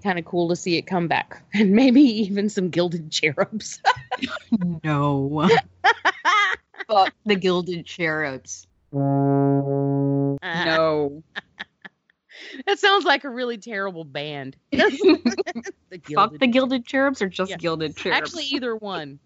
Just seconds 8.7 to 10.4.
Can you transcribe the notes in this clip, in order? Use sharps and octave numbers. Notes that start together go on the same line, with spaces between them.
C#3
C#3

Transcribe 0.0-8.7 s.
kind of cool to see it come back, and maybe even some gilded cherubs. No. Fuck the gilded cherubs.